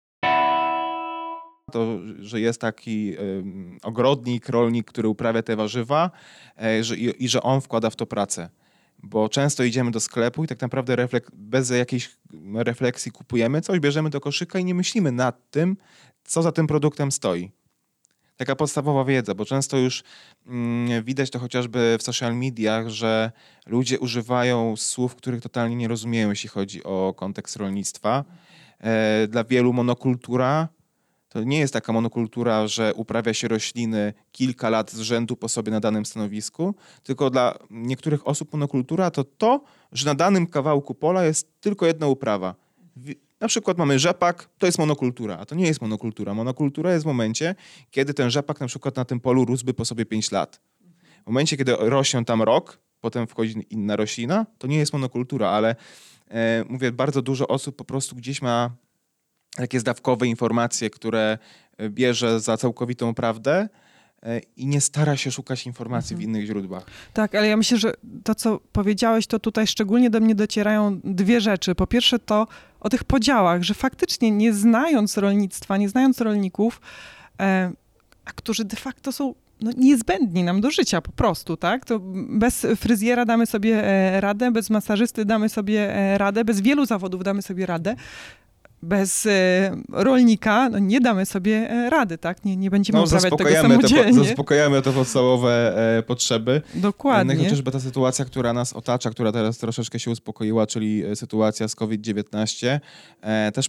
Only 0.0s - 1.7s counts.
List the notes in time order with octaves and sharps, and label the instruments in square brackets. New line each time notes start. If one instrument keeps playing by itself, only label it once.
[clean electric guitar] E4 D5 F#5